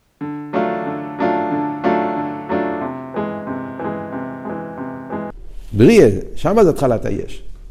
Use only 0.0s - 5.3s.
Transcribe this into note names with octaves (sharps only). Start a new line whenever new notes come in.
D3
F#3 A3 D4 F4
D3
F#3 A3 D4 F4
D3
F#3 A3 D4 F4
D3
F#3 A3 D4 F4
C3
E3 G#3
C3
E3
G#3
C3
E3 G#3
C3
E3 G#3